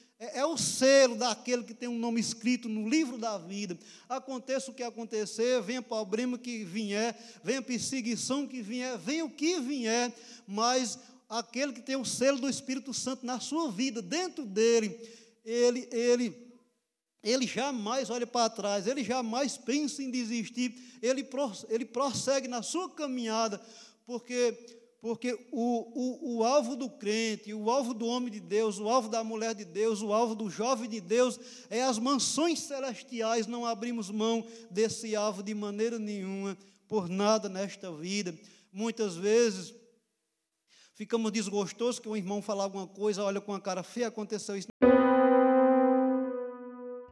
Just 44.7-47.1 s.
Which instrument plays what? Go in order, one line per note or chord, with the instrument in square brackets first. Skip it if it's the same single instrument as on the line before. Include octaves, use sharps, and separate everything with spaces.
[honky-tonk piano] B3 [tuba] C4